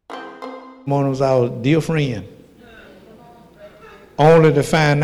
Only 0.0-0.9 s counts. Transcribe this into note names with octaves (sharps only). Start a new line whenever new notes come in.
E3 G#3 C4
C4 C5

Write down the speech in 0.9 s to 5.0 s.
morning was our dear friend. Only to find